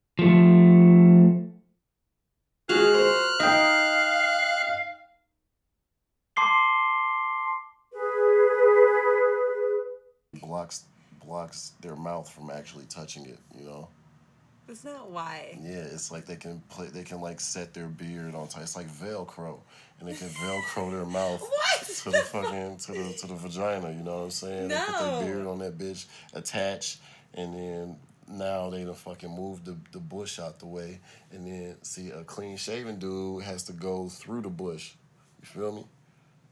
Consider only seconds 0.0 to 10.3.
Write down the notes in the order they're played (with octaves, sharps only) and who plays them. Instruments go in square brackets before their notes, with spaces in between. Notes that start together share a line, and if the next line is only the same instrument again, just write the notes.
[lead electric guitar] F3 A3
[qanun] G#3 F#4 F5 [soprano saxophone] G#4 [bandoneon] F6 F#6
[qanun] A#4 [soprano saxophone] C5
[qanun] D#4 [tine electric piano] D#5 G5 [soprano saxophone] F5
[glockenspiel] A5 C6 D6 C7 G7
[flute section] G#4 B4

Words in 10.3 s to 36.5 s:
like blocks blocks their mouth from actually touching it. You know. That's not why. Yeah, it's like they can play. They can like set their beard on. T- it's like Velcro, and they can Velcro their mouth What? to the fucking to the to the vagina. You know what I'm saying? They put No. their beard on that bitch, attach, and then now they done fucking move the the bush out the way, and then see a clean shaven dude has to go through the bush. You feel me?